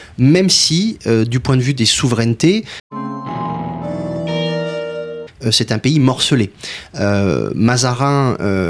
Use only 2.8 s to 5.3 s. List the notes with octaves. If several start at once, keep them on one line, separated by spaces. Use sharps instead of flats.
C#3 A3 C4 C6
B1 E2 A#2 E5 G#5 B5
E3 F#3 D#4 A4 D5
E2 A#4